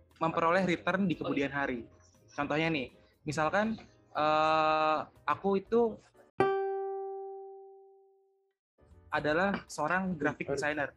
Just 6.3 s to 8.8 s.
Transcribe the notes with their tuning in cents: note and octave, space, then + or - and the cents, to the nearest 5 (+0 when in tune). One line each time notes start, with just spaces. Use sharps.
G4 -10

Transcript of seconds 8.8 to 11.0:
adalah seorang graphic designer.